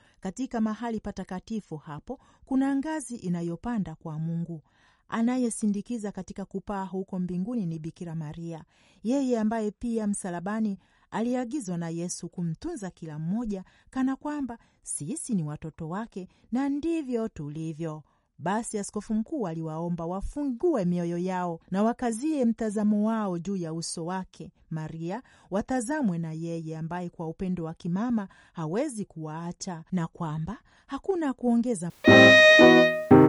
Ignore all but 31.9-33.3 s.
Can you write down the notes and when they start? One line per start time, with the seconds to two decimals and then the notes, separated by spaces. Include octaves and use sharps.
32.07 A2 G3 C4 D#5
32.59 E3 B3 F#4
33.11 C3 D#3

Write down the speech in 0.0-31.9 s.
katika mahali patakatifu hapo kuna ngazi inayopanda kwa Mungu anayesindikiza katika kupaa huko mbinguni ni Bikira Maria, yeye ambaye pia msalabani aliagizwa na Yesu kumtunza kila mmoja kana kwamba sisi ni watoto wake, na ndivyo tulivyo. Basi askofu mkuu aliwaomba wafungue mioyo yao na wakazie mtazamo wao juu ya uso wake Maria, watazamwe na yeye ambaye kwa upendo wa kimama hawezi kuwaacha, na kwamba hakuna kuongeza